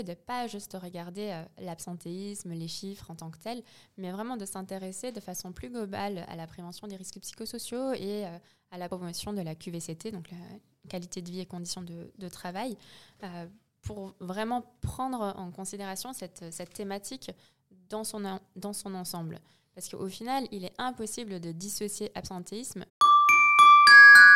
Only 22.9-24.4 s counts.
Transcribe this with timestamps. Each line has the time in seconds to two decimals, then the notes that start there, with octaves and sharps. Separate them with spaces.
23.01 D6
23.29 D7
23.59 D6
23.87 G#6
24.15 F#6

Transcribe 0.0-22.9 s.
de pas juste regarder l'absentéisme, les chiffres en tant que tels, mais vraiment de s'intéresser de façon plus globale à la prévention des risques psychosociaux et à la promotion de la QVCT, donc la qualité de vie et conditions de, travail, euh, pour vraiment prendre en considération cette, cette thématique dans son, dans son ensemble. Parce qu'au final, il est impossible de dissocier absentéisme